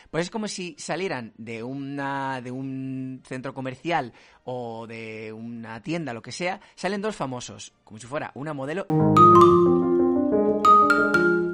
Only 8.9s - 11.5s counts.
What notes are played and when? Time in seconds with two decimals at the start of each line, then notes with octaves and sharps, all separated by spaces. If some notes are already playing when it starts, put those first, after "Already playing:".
Already playing: D#3
9.00 G#2
9.17 F3 D#6
9.33 F3 C6
9.41 D6
9.50 F3
9.66 C4
9.82 F4
9.99 C4
10.16 D4
10.32 G#3
10.48 G#3
10.65 G#3 D#6
10.82 D4
10.90 F6
10.98 G#3
11.14 F3 F6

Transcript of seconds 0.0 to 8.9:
Pues es como si salieran de una, de un centro comercial o de una tienda, lo que sea, salen dos famosos, como si fuera una modelo